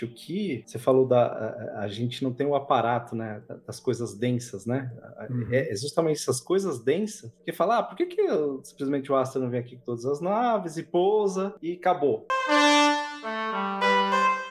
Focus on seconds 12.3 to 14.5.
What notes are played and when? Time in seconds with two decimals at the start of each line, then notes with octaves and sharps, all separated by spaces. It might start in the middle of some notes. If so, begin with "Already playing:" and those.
Already playing: C5
12.49 D4
13.23 A3
13.53 G3
13.81 G3 B4
14.12 C5